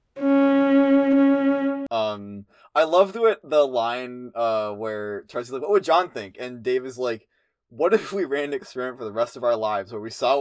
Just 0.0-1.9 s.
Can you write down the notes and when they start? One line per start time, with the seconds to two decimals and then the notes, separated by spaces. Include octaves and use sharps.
0.20 C#4
1.15 C#4